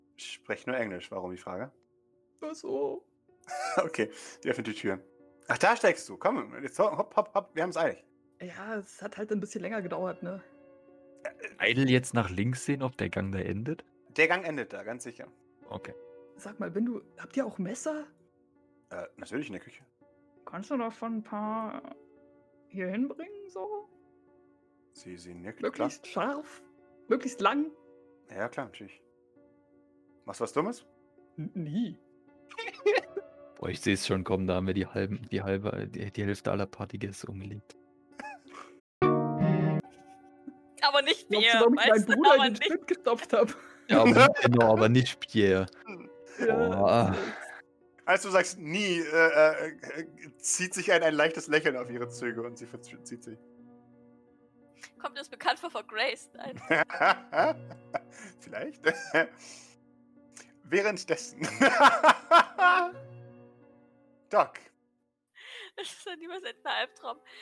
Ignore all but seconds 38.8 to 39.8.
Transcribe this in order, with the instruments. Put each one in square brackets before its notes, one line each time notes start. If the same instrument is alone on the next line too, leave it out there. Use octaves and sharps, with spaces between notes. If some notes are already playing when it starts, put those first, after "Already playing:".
[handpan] D3 A#3 D#4 [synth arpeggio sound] F#4 C#6 D6
[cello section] D#3 [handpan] F#3 G3